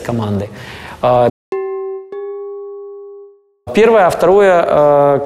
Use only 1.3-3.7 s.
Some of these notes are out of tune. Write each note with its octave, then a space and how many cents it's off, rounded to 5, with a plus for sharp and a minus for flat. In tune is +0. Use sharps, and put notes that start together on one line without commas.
G4 -30
G4 +45